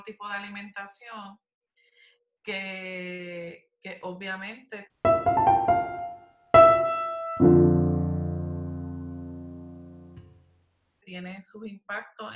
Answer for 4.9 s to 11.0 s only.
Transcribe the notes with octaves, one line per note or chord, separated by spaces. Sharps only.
E5
F5
A5
G5
F5
E5
F2 D3 F3